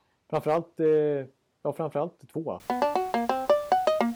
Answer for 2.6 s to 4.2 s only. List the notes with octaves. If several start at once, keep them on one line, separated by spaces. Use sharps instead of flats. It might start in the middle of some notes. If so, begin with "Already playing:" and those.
B3
D4
F#4
A#3
C4
D5
F#5
D#5
A#3